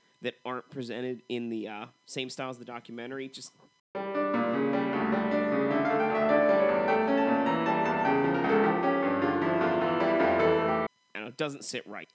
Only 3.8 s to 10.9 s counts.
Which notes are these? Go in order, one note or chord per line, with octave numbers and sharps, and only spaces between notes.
G3
D4
A#2
C#3
G3
D2
G3
D4
C#3
D3 E5
F5
A3
G5
D2 E5
D3 D5
G3
C#5
E2
A3 G5
C#4
A5
A#2
E3 A#5
G3 A5
E2 A5
C#3 G5
F3
A#4
C#2
A4
F3 G4
C#4 G4
G2
D3 F4
F3 E4
E2 F4
E3 F4
G3 E4
F2 F4
E3 A4
A3
G4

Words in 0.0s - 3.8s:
that aren't presented in the uh, same style as the documentary just